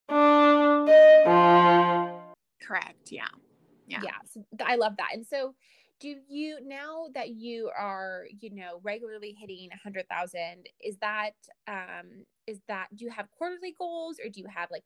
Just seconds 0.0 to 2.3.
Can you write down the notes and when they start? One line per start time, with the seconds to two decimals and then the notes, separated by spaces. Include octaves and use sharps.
0.12 D4
0.88 D#5
1.26 F3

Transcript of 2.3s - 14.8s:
Correct. Yeah. Yeah. Yeah. So I love that. And so do you now that you are you know regularly hitting a hundred thousand is that um is that do you have quarterly goals or do you have like